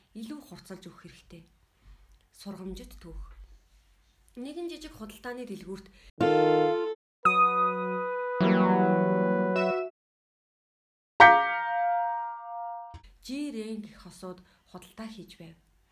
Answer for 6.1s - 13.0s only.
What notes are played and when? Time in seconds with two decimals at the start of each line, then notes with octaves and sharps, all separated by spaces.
6.21 D#3 F4 A4 F5
7.25 F#3 B4 D#6
8.41 E3 F#3 G3 A#3
9.56 F#4 E5 E7
11.20 F5 A#5 D6 G6 B6 C#7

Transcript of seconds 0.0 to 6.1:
илүү хурцлж өгөх хэрэгтэй. Сургамжит түүх. Нэгэн жижиг худалдааны дэлгүүрт